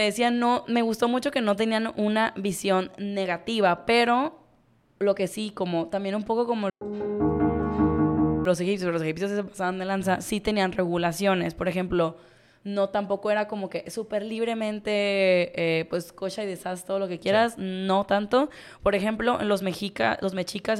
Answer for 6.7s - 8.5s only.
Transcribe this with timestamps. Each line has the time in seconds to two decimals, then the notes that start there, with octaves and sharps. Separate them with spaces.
6.81 G#3
7.00 G#3
7.20 D#2
7.40 D#2
7.59 G#3
7.78 D#2
7.98 D#2
8.17 D#2